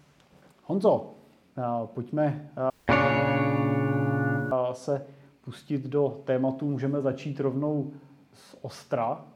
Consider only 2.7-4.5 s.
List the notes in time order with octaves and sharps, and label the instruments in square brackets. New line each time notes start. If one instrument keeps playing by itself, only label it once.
[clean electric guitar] A#2 C#3 D4 C#5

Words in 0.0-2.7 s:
Honzo, pojďme